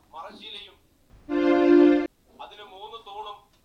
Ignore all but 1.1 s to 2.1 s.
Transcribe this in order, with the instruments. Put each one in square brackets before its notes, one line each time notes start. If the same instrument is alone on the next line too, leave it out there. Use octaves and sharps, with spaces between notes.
[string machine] D4 F4 C5